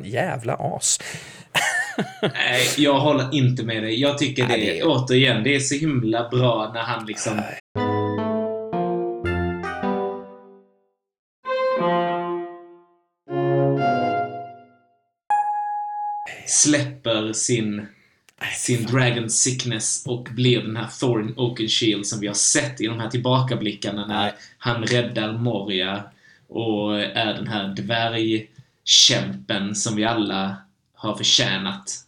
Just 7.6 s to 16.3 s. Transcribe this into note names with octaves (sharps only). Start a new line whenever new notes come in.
G#2 B3 B5 A6
A3
F3 A#3
F2 F5 A5
G4 D#5 F#5
G3 B3
C5
F3
C#3 F4
G#2 B2 F5
G#5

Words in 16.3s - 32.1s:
släpper sin, sin dragon sickness och blir den här Thorin Oakenshield som vi har sett i de här tillbakablickarna när han räddar Moria och är den här dvärgkämpen som vi alla har förtjänat.